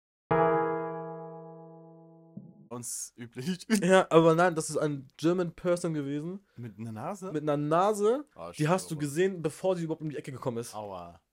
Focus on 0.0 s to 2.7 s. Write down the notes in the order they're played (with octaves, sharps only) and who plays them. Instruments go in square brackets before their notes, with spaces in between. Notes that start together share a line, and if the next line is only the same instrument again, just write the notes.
[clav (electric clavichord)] E3 G#4 A#4